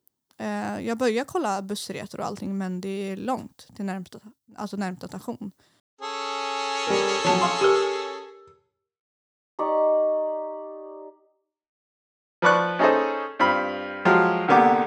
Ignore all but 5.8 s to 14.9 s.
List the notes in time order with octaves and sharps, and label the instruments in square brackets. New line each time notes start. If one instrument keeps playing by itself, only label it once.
[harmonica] C#4 G#4 A4
[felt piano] G3 A#4
[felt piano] F3 F#3 [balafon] C#5 A5
[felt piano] F5 C6
[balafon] G4 A#4 [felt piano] E6
[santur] D#4 G4 D5 C#6
[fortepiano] F3 B4 D5 C#6 F#6
C#4 D#4 G#4 A4 C5 D#5
G2 C4 F4 B5
F3 F#3 G#3 F4 G4
C2 D3 A#3 B3 G4 D6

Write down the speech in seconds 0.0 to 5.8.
Eh, jag börjar kolla bussresor och allting men det är långt till närmsta, alltså närmsta station.